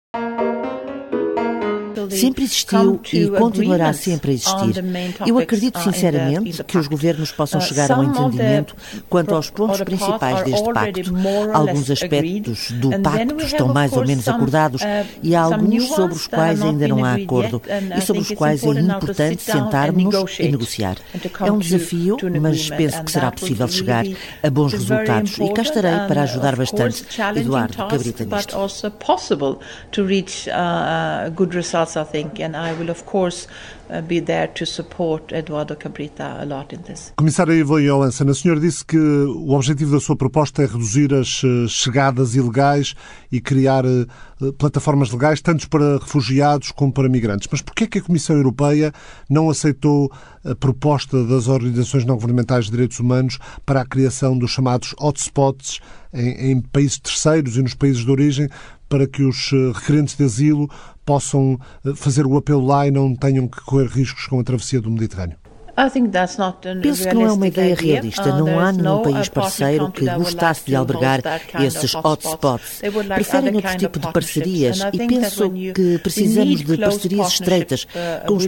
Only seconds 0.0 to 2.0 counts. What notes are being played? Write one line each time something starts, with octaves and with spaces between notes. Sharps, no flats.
A#3
A#3 G4 B4 D#5
C4
C#4
B3 E4 G#4 B4
A#3
G#3